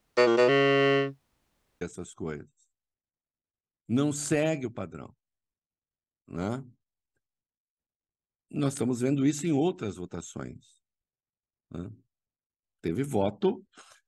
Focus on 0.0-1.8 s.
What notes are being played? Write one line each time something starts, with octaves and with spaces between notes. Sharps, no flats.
B2
A#2
B2
C#3